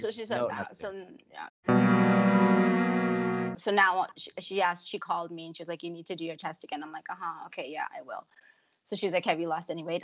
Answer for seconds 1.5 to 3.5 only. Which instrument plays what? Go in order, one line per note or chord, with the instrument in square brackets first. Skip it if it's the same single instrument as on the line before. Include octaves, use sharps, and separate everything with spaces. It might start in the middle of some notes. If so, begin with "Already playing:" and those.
[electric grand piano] B2 [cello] F#3 A#3 [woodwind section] G3